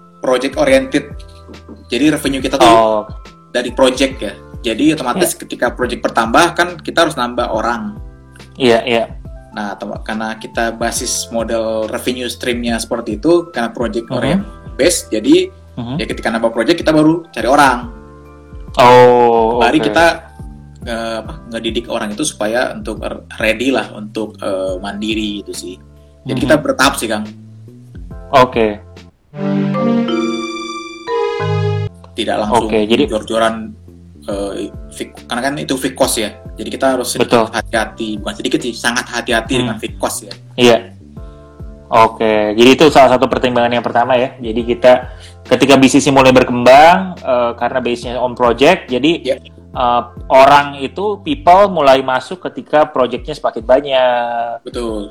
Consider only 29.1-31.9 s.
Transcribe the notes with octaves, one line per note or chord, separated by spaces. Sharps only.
D3 G3
A#3 C5 D6
E4 F4 D6
G#4 A#4 B5
G#2 D#3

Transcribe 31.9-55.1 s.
tidak langsung Oke, jadi- jor-joran eh, karena kan itu fixed cost ya. Jadi kita harus Betul. sedikit hati-hati, bukan sedikit sih, sangat hati-hati Hmm. dengan fixed cost ya. Iya. Oke, jadi itu salah satu pertimbangan yang pertama ya. Jadi kita ketika bisnisnya mulai berkembang eh, karena base-nya on project, jadi Iya. eh, orang itu people mulai masuk ketika projectnya semakin banyak Betul.